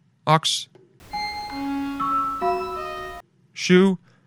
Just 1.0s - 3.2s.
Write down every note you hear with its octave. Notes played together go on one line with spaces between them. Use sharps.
G#5 C7
C#4
C#6 E6
F#4 F5 B5 E6
D#5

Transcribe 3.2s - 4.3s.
shoe,